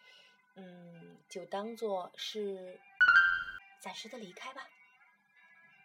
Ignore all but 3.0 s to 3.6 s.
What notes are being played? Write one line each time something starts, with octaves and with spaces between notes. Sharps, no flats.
F#6
F6
G6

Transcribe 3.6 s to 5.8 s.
暂时的离开吧。